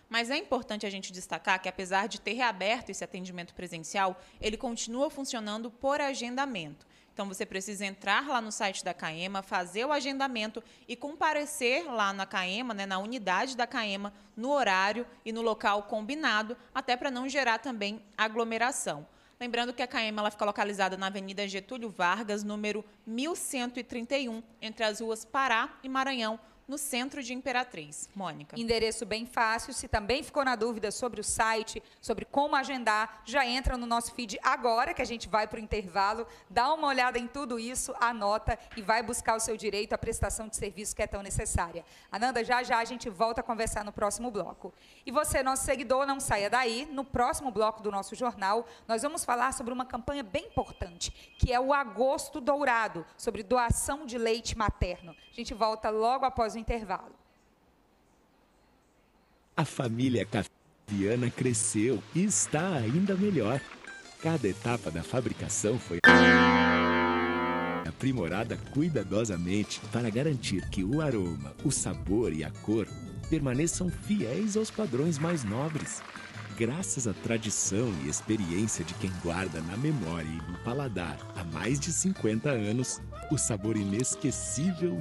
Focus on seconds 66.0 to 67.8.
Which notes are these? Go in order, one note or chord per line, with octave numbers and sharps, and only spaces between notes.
F2 B3 G6 A6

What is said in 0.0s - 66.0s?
Mas é importante a gente destacar que, apesar de ter reaberto esse atendimento presencial, ele continua funcionando por agendamento. Então você precisa entrar lá no site da CAEMA, fazer o agendamento e comparecer lá na CAEMA, né, na unidade da CAEMA, no horário e no local combinado, até para não gerar também aglomeração. Lembrando que a CAEMA ela fica localizada na Avenida Getúlio Vargas, número 1131, entre as ruas Pará e Maranhão, no centro de Imperatriz. Mônica. Endereço bem fácil. Se também ficou na dúvida sobre o site, sobre como agendar, já entra no nosso feed agora, que a gente vai para o intervalo, dá uma olhada em tudo isso, anota e vai buscar o seu direito à prestação de serviço que é tão necessária. Ananda, já já a gente volta a conversar no próximo bloco. E você, nosso seguidor, não saia daí. No próximo bloco do nosso jornal, nós vamos falar sobre uma campanha bem importante, que é o Agosto Dourado, sobre doação de leite materno. A gente volta logo após o intervalo. A família Caviana cresceu e está ainda melhor. Cada etapa da fabricação foi